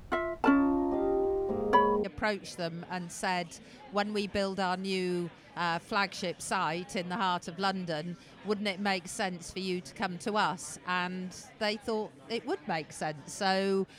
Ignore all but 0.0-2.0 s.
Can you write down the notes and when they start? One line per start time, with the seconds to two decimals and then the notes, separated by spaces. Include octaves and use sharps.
0.12 F4 E5
0.44 C#4 D#4 F4 A#4 A5 A#5
0.91 G4 D#5 F5
1.49 G#2 A#3
1.73 C#5 B5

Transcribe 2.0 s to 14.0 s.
approached them and said, when we build our new uh, flagship site in the heart of London, wouldn't it make sense for you to come to us? And they thought it would make sense. So